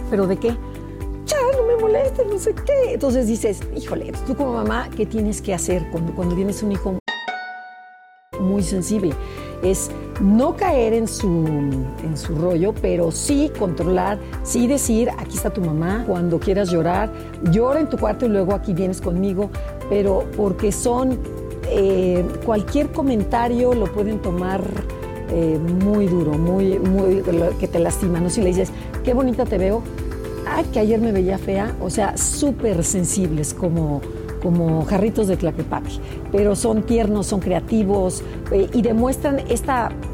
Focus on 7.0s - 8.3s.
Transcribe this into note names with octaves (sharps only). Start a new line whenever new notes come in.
A#5
F#5